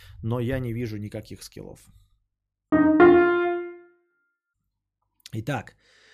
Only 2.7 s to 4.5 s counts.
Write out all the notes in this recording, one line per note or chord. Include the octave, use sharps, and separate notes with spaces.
D#4
F4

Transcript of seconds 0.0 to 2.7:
Но я не вижу никаких скиллов.